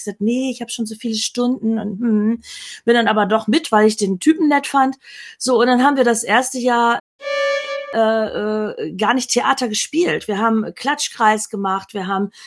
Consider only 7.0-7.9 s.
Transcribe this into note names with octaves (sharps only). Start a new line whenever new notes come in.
C#5 D5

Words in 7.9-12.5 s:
äh, äh, gar nicht Theater gespielt. Wir haben Klatschkreis gemacht, wir haben